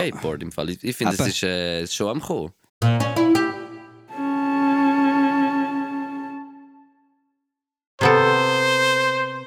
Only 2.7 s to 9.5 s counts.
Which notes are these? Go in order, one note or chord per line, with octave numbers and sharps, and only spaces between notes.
A#2
C#4
E4
G4
C#4 A5
C3 B3 A4 C5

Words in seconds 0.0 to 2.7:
Skateboard im Fall. Ich, ich finde, es ist äh, schon am Kommen.